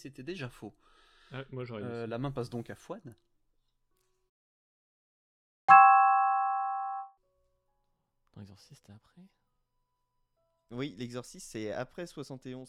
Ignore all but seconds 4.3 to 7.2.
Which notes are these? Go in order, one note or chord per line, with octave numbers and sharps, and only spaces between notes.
G5 C6 C#6 E6 G#6 E7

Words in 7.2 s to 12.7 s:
Dans L'Exorciste après Oui, l'exorciste, c'est après 71.